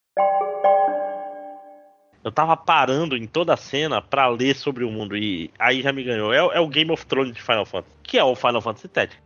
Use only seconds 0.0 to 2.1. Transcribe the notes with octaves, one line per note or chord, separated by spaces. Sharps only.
D5 G5 C6
G#4
D5 G5 C6
D4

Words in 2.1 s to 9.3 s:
Eu tava parando em toda a cena pra ler sobre o mundo. E aí já me ganhou. É, é o Game of Thrones de Final Fantasy. Que é o Final Fantasy Tactics.